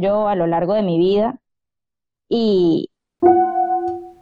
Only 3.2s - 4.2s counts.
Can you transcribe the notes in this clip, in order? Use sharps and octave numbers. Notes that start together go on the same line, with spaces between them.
F4 F#5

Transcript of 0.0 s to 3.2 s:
yo a lo largo de mi vida y,